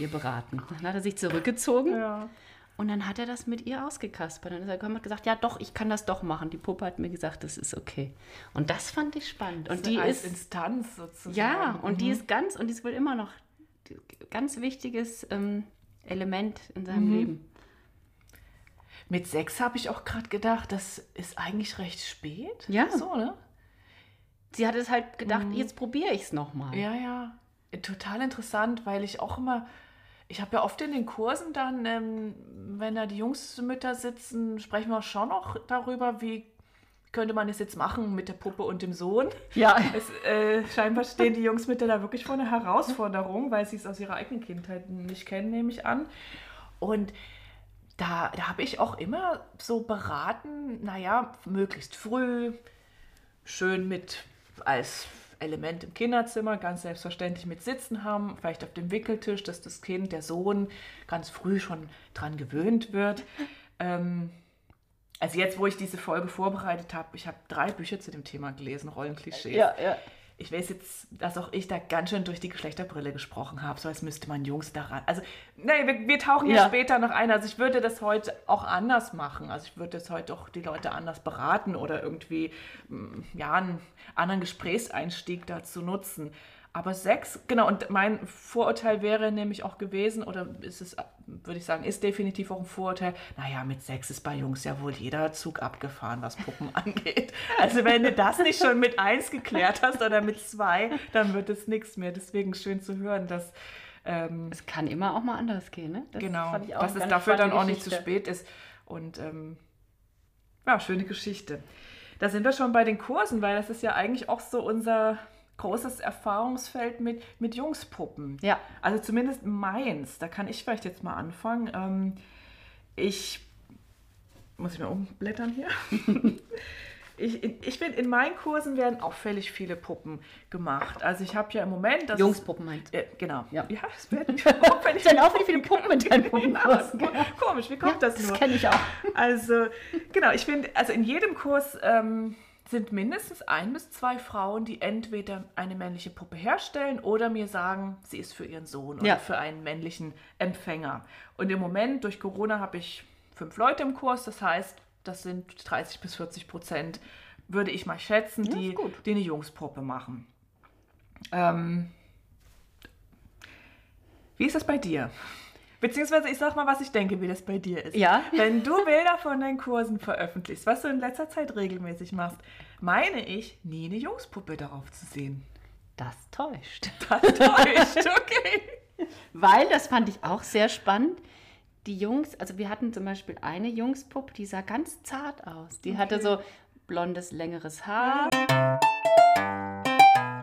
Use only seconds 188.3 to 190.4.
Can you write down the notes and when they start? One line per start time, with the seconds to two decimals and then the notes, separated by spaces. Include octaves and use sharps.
188.32 C4
188.49 C3
188.82 A5
189.05 E5
189.17 F5
189.36 G2
189.85 C4
189.99 G5
190.15 B2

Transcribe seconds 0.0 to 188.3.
ihr beraten. Dann hat er sich zurückgezogen ja. und dann hat er das mit ihr ausgekaspert. Dann ist er gekommen und hat gesagt, ja doch, ich kann das doch machen. Die Puppe hat mir gesagt, das ist okay. Und das fand ich spannend. Und die ist, Instanz sozusagen. ja, und die Mhm. ist ganz, und die ist wohl immer noch ein ganz wichtiges ähm, Element in seinem Mhm. Leben. Mit sechs habe ich auch gerade gedacht, das ist eigentlich recht spät. Ja. So, ne? Sie hat es halt gedacht, Mhm. jetzt probiere ich es nochmal. Ja, ja. Total interessant, weil ich auch immer, ich habe ja oft in den Kursen dann, ähm, wenn da die Jungsmütter sitzen, sprechen wir schon auch darüber, wie könnte man es jetzt machen mit der Puppe und dem Sohn. Ja. Es, äh, scheinbar stehen die Jungsmütter da wirklich vor einer Herausforderung, weil sie es aus ihrer eigenen Kindheit nicht kennen, nehme ich an. Und da, da habe ich auch immer so beraten, naja, möglichst früh, schön mit als Element im Kinderzimmer, ganz selbstverständlich mit Sitzen haben, vielleicht auf dem Wickeltisch, dass das Kind, der Sohn, ganz früh schon dran gewöhnt wird. Ähm, also jetzt, wo ich diese Folge vorbereitet habe, ich habe drei Bücher zu dem Thema gelesen, Rollenklischees. Ja, ja. Ich weiß jetzt, dass auch ich da ganz schön durch die Geschlechterbrille gesprochen habe, so als müsste man Jungs daran. Also, nee, wir, wir tauchen ja. Ja. später noch ein. Also ich würde das heute auch anders machen. Also ich würde das heute auch die Leute anders beraten oder irgendwie mm, ja einen anderen Gesprächseinstieg dazu nutzen. Aber Sex, genau, und mein Vorurteil wäre nämlich auch gewesen, oder ist es, würde ich sagen, ist definitiv auch ein Vorurteil, naja, mit Sex ist bei Jungs ja wohl jeder Zug abgefahren, was Puppen angeht. Also wenn du das nicht schon mit eins geklärt hast oder mit zwei, dann wird es nichts mehr. Deswegen schön zu hören, dass ähm, Es kann immer auch mal anders gehen, ne? Das genau, dass es dafür dann auch nicht zu spät ist. Und ähm, ja, schöne Geschichte. Da sind wir schon bei den Kursen, weil das ist ja eigentlich auch so unser großes Erfahrungsfeld mit, mit Jungspuppen. Ja. Also zumindest meins. Da kann ich vielleicht jetzt mal anfangen. Ähm, ich muss ich mal umblättern hier. Ich, ich finde, in meinen Kursen werden auffällig viele Puppen gemacht. Also ich habe ja im Moment... Das Jungspuppen meint. Äh, genau. Ja. ja, es werden auffällig Dann viele Puppen in deinen Puppenkursen. ja, komisch, wie kommt das nur? Das kenne ich auch. Also, genau, ich finde, also in jedem Kurs ähm, sind mindestens ein bis zwei Frauen, die entweder eine männliche Puppe herstellen oder mir sagen, sie ist für ihren Sohn oder Ja. für einen männlichen Empfänger. Und im Moment, durch Corona, habe ich fünf Leute im Kurs, das heißt, das sind 30 bis 40 Prozent, würde ich mal schätzen, Ja, die, die eine Jungspuppe machen. Ähm, wie ist das bei dir? Beziehungsweise ich sag mal, was ich denke, wie das bei dir ist. Ja. Wenn du Bilder von deinen Kursen veröffentlichst, was du in letzter Zeit regelmäßig machst, meine ich, nie eine Jungspuppe darauf zu sehen. Das täuscht. Das täuscht, okay. Weil, das fand ich auch sehr spannend, die Jungs, also wir hatten zum Beispiel eine Jungspuppe, die sah ganz zart aus. Die hatte so blondes, längeres Haar.